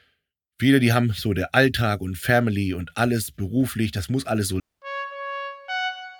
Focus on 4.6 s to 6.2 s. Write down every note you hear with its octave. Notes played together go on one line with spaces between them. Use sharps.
C#5
C#5
F#5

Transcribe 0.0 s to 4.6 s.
Viele, die haben so der Alltag und Family und alles beruflich, das muss alles so